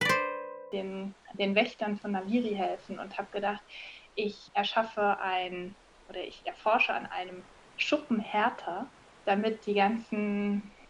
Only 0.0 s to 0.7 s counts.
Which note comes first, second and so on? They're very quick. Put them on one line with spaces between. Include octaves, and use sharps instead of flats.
B4 D5 C5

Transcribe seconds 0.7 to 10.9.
den, den Wächtern von Naviri helfen und habe gedacht, ich erschaffe ein oder ich erforsche an einem Schuppenhärter, damit die ganzen